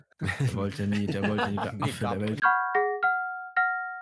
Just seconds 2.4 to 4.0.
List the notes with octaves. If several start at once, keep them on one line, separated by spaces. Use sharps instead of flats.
F#5 B5 C#6 F6 G6 G#6
G#4 F#5 A#6
F#5 F6
F#5 F6 A#6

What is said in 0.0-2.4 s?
Der wollte nie, der wollte nie der Nee, Affe gab, der Welt.